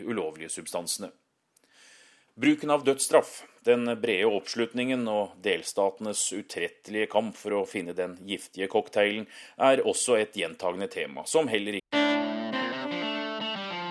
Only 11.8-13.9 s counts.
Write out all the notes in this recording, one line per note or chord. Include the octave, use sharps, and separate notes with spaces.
A2 D4
A2 C4
A#2
C3
D4
F3
A3
A3
G3
F3